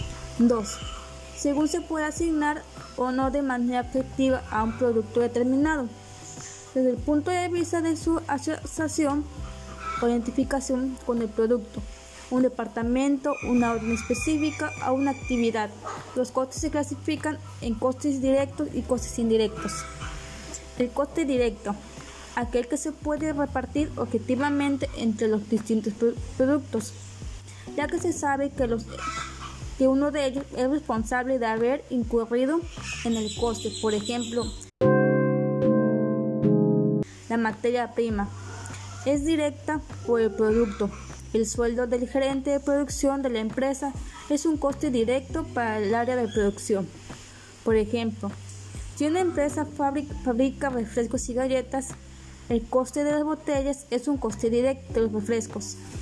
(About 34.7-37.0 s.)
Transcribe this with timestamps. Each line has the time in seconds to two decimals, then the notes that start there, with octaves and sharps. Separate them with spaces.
34.81 C#3 G#3 D#4 F#4 C5
35.62 A3 D#4 F#4 C5
36.43 C#3 E3 G#3 D#4 G#4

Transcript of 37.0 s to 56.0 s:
la materia prima, es directa por el producto. El sueldo del gerente de producción de la empresa es un coste directo para el área de producción. Por ejemplo, si una empresa fabrica, refrescos y galletas, el coste de las botellas es un coste directo de los refrescos.